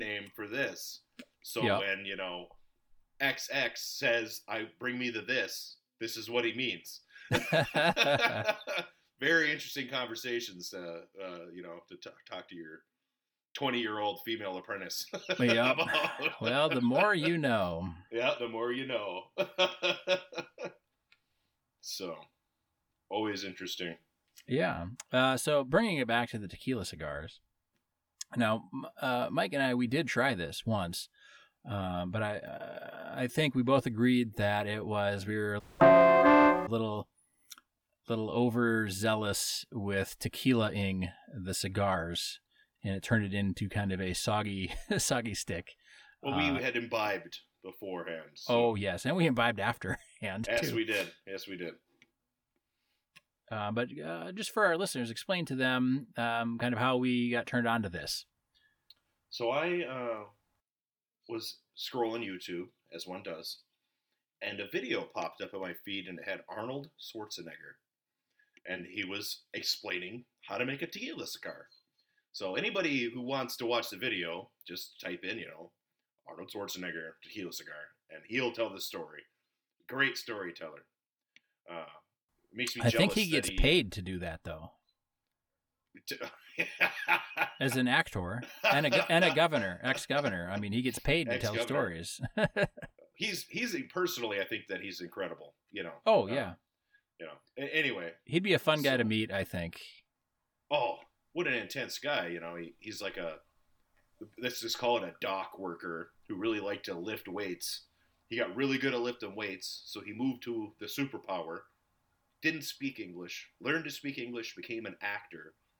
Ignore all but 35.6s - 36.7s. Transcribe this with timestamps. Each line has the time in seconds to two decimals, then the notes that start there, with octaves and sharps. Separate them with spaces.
35.81 F3 C#4 F#4 C5 E5
36.24 D4 C5